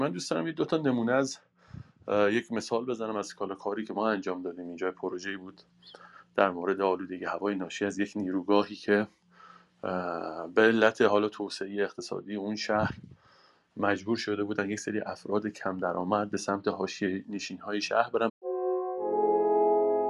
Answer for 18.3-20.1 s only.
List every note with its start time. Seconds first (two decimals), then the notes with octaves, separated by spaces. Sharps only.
18.44 F#4 C5
18.99 F2 A3 E4 G#4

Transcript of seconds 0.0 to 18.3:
من دوست دارم یه دوتا نمونه از یک مثال بزنم از کالا کاری که ما انجام دادیم. اینجا پروژه‌ای بود در مورد آلودگی هوای ناشی از یک نیروگاهی که به علت حال توسعه اقتصادی اون شهر مجبور شده بودن یک سری افراد کم درآمد به سمت حاشیه نشین های شهر برن